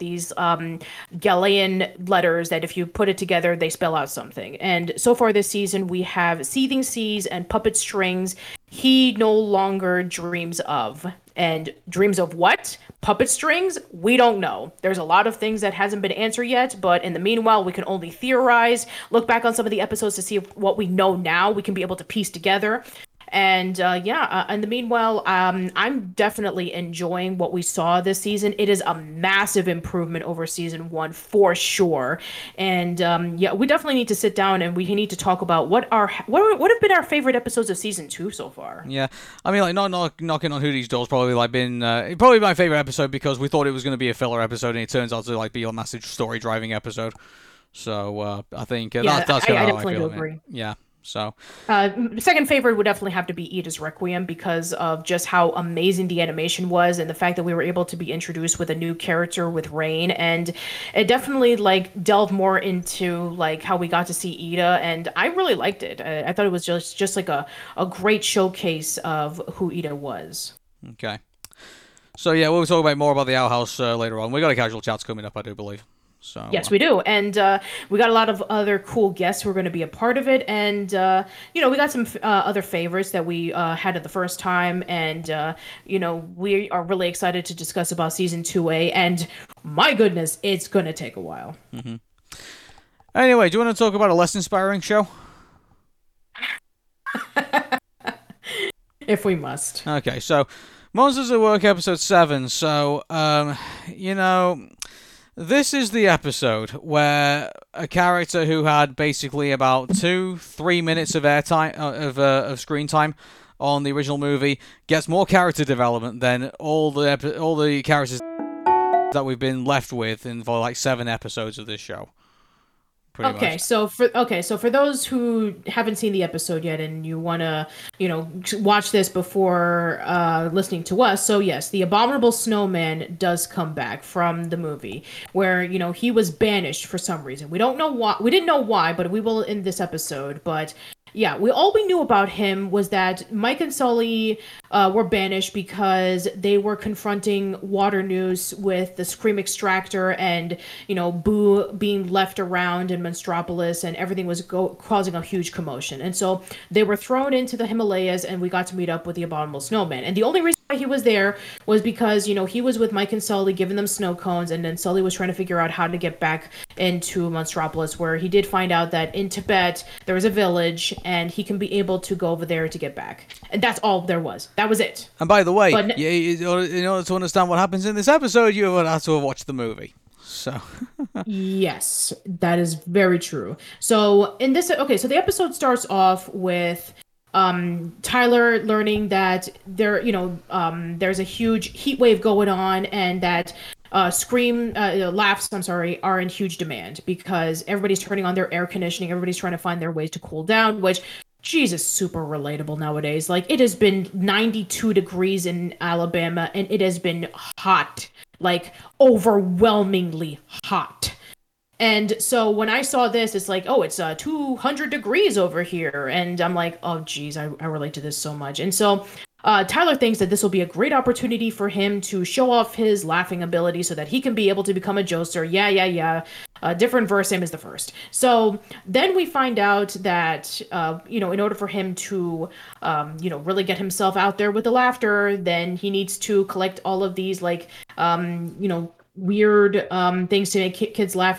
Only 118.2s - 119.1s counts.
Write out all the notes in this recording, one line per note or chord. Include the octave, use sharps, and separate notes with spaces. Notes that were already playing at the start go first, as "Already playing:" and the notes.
Already playing: E4
D4
F#4 A5
F5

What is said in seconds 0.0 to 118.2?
these um, Galilean letters that if you put it together, they spell out something. And so far this season, we have Seething Seas and Puppet Strings. He no longer dreams of. And dreams of what? Puppet strings? We don't know. There's a lot of things that hasn't been answered yet, but in the meanwhile, we can only theorize, look back on some of the episodes to see what we know now. We can be able to piece together. And uh, yeah, uh, in the meanwhile, um, I'm definitely enjoying what we saw this season. It is a massive improvement over season one for sure. And um, yeah, we definitely need to sit down and we need to talk about what our what what have been our favorite episodes of season two so far. Yeah, I mean, like not, not knocking on Hooty's doors probably like been uh, probably my favorite episode because we thought it was going to be a filler episode and it turns out to like be a massive story driving episode. So uh, I think uh, yeah, that, that's kind of how I feel. Agree. Yeah. So, uh, second favorite would definitely have to be Eda's Requiem because of just how amazing the animation was and the fact that we were able to be introduced with a new character with Raine, and it definitely like delved more into like how we got to see Eda, and I really liked it. I, I thought it was just just like a a great showcase of who Ida was. Okay. So yeah, we'll talk about more about the Owl House uh, later on. We got a casual chats coming up, I do believe. So yes, we do, and uh, we got a lot of other cool guests who are going to be a part of it, and uh, you know we got some uh, other favorites that we uh, had at the first time, and uh, you know we are really excited to discuss about season two A, and my goodness, it's going to take a while. Mm-hmm. Anyway, do you want to talk about a less inspiring show? if we must. Okay, so Monsters at Work episode seven. So um, you know this is the episode where a character who had basically about two, three minutes of airtime uh, of uh, of screen time on the original movie gets more character development than all the epi- all the characters